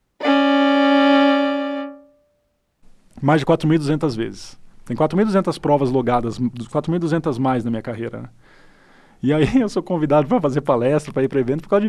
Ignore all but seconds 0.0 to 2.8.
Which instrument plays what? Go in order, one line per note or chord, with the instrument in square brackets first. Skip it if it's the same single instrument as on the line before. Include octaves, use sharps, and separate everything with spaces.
[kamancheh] C#4 D5